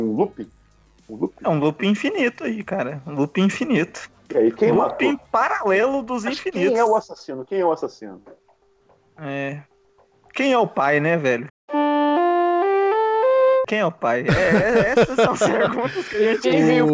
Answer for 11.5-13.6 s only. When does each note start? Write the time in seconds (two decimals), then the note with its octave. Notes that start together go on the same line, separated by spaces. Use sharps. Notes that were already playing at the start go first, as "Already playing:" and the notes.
11.71 D4
12.16 F4
12.61 G4
12.92 A4
13.22 C5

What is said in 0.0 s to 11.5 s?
Um loop? Um loop? É um loop infinito aí, cara. Um loop infinito. E aí, quem um loop matou? paralelo dos Mas infinitos. Quem é o assassino? Quem é o assassino? É. Quem é o pai, né, velho?